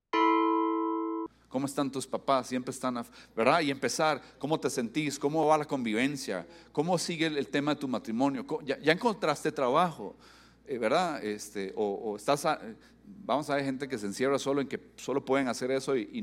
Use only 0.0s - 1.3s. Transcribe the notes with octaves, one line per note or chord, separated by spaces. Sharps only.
E4 A4 B5 C6 C7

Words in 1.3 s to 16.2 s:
¿Cómo están tus papás? Siempre están, ¿verdad? Y empezar, ¿cómo te sentís? ¿Cómo va la convivencia? ¿Cómo sigue el tema de tu matrimonio? ¿Ya, encontraste trabajo? Eh, ¿Verdad? Este, o, estás, vamos a ver gente que se encierra solo en que solo pueden hacer eso y,